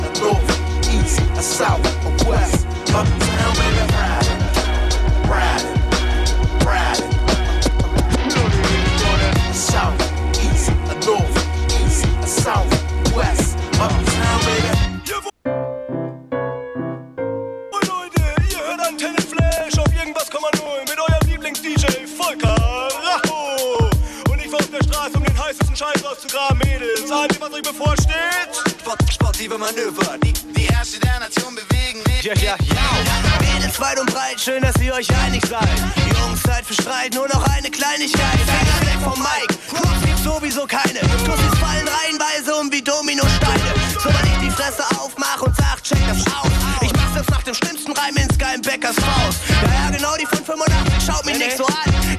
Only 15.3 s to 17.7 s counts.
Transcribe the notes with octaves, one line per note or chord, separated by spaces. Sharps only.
C2 C5 D5
C3 E3
C2 B4 C#5
C3 E3
A1 A#4 C5